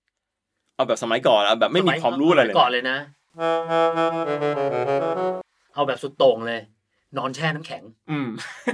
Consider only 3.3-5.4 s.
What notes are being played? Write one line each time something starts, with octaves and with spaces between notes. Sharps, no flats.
E3
E3
E3
E3
D3
D3
C#3
B2
C#3
E3
F#3